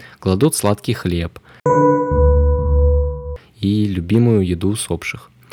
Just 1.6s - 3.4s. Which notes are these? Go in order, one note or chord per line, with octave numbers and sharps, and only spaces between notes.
D3 B4
D2
D2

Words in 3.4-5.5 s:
и любимую еду усопших.